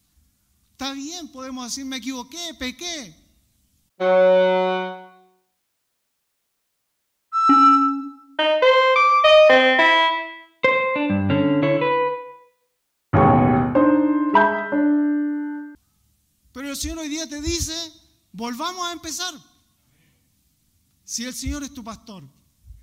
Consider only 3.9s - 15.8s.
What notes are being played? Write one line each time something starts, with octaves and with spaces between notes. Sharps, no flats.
F#3
E6
C#4
D#4
C5
D6
D#5
C4
E4
C5
D4
G2
D3 C#4
D3 E4 C#5
B4
A1 D#2 B2 G#3 C#6
D4 D#4 C5
G#3 E5 B5 G6
D4